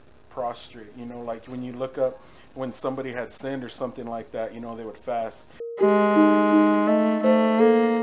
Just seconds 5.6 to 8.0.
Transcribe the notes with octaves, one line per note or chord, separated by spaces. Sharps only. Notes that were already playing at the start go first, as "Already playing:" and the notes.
Already playing: A#4
G#3 G4
D#4
D#4
A3 D#5
A3 C5
A#3 A4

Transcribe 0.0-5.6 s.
prostrate. You know, like when you look up when somebody had sinned or something like that, you know, they would fast.